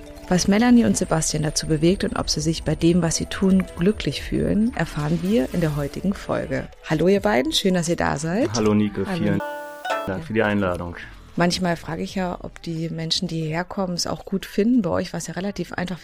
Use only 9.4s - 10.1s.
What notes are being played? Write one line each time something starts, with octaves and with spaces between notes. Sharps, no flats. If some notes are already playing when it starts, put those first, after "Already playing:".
Already playing: E3 D4 D5
F#5
C#3 E3 A3 D4 E5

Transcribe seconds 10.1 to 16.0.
Dank für die Einladung. Manchmal frage ich ja, ob die Menschen, die hierher kommen, es auch gut finden. Bei euch war es ja relativ einfach.